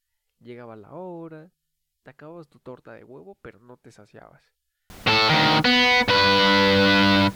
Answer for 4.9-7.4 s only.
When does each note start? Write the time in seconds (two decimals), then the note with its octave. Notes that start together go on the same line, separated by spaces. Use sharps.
5.07 A2 A4
5.30 D2 D#3
5.65 B3
6.08 G2 B4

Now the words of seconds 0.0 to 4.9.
Llegaba la hora, te acababas tu torta de huevo pero no te saciabas.